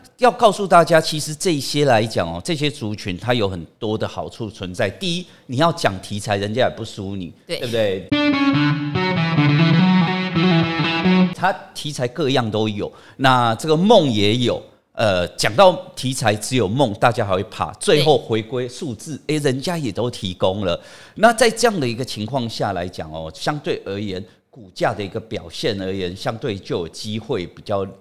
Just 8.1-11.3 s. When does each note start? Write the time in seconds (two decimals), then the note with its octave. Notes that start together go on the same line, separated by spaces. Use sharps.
8.12 D4
8.33 C#4
8.54 D3
8.96 F#3
9.17 E3
9.38 D3
9.49 D3
9.59 E3
9.73 E3
9.79 F#3
10.01 E3
10.07 F#3
10.35 E3
10.43 F#3
10.51 E3
10.63 E3
10.79 D3
10.84 E3
11.05 F#3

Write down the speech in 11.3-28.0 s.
它题材各样都有，那这个梦也有。呃，讲到题材只有梦，大家还会怕。最后回归数字，诶，人家也都提供了。那在这样的一个情况下来讲哦，相对而言，股价的一个表现而言，相对就有机会比较。